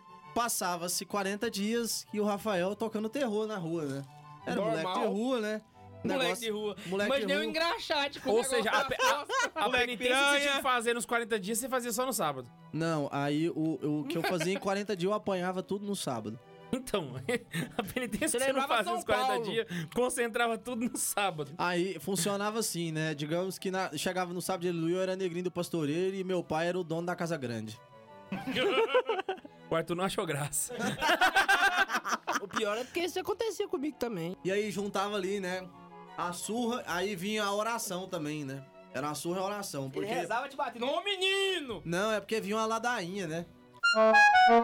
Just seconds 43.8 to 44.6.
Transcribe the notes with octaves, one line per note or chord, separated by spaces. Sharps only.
F6
A3
G#5
F#5
A#3